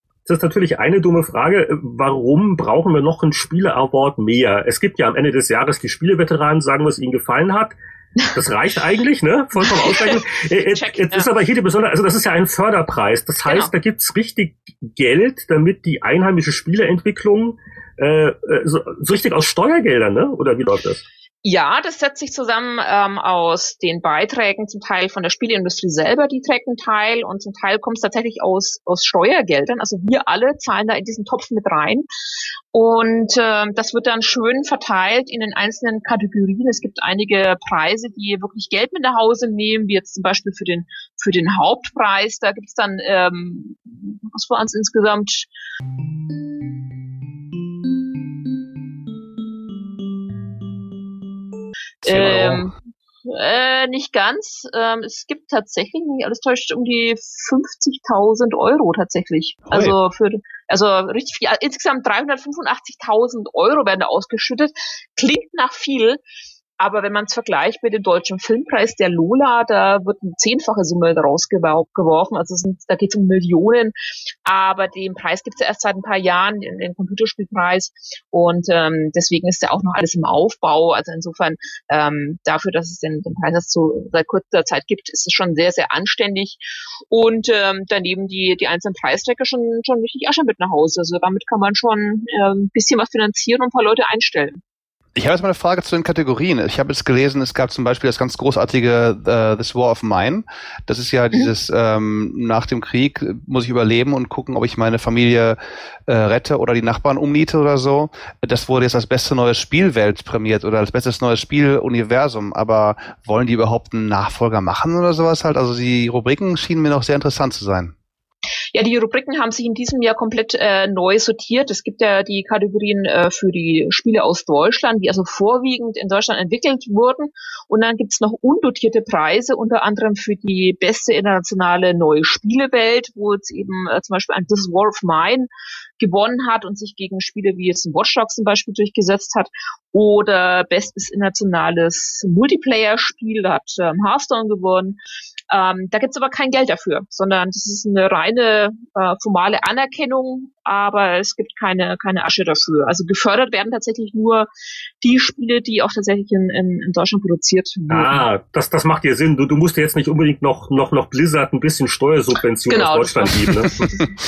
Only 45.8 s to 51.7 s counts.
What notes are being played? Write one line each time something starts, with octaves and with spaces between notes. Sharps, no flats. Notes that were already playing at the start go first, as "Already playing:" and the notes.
Already playing: C3
D#3
D4
C3
C3
D3
F3
C4
D3
C4
D3
A3
A3
G3
G3
A2
G3
G3
G3
A4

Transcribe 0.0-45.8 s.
Das ist natürlich eine dumme Frage. Warum brauchen wir noch einen Spiele-Award mehr? Es gibt ja am Ende des Jahres die Spieleveteranen, sagen, was ihnen gefallen hat. Das reicht eigentlich, ne? Vollkommen ausreichend. Jetzt Check, ist ja. aber hier die besondere, also das ist ja ein Förderpreis. Das heißt, genau. da gibt's richtig Geld, damit die einheimische Spieleentwicklung äh, so, so richtig aus Steuergeldern, ne? Oder wie läuft das? Ja, das setzt sich zusammen ähm, aus den Beiträgen, zum Teil von der Spieleindustrie selber, die trägt einen Teil und zum Teil kommt es tatsächlich aus, aus Steuergeldern. Also wir alle zahlen da in diesen Topf mit rein. Und äh, das wird dann schön verteilt in den einzelnen Kategorien. Es gibt einige Preise, die wirklich Geld mit nach Hause nehmen, wie jetzt zum Beispiel für den, für den Hauptpreis. Da gibt es dann, ähm, was war uns insgesamt?